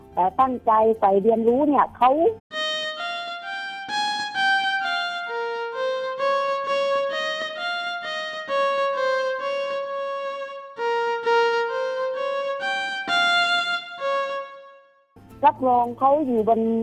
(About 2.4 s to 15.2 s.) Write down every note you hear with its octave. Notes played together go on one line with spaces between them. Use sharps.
D#5
F5
G5
G#5
G5
F5
A#4
C5
C#5
C#5
D#5
F5
D#5
C#5
C5
C#5
C#5
A#4
A#4
C5
C#5
G5
F5
C#5